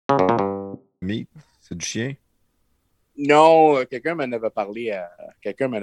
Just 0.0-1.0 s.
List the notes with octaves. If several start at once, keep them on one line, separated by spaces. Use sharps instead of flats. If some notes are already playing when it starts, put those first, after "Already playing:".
C#3
F#2
A#2
G2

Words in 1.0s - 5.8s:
meat, c'est du chien. Non, euh, quelqu'un m'en avait parlé à, quelqu'un m'en